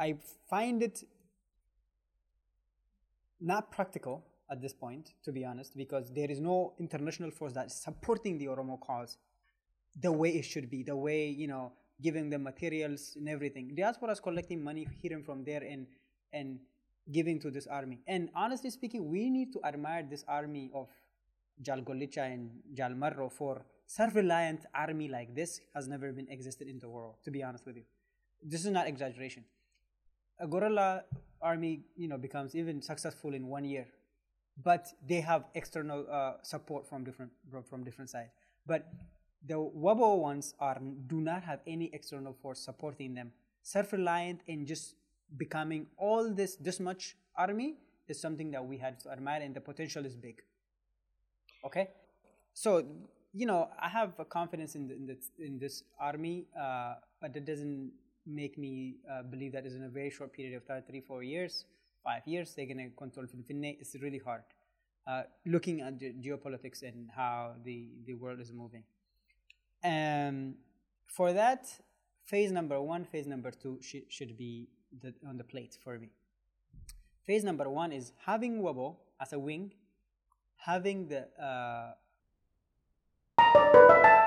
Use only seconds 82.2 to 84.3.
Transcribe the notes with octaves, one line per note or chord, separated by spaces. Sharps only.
A#5
D5
B4
E5
A5